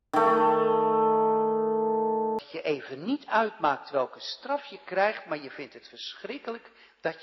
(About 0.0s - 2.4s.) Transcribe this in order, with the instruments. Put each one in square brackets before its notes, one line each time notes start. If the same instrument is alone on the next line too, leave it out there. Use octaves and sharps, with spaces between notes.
[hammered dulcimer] D#3 A3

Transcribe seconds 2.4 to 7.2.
het je even niet uitmaakt welke straf je krijgt, maar je vindt het verschrikkelijk dat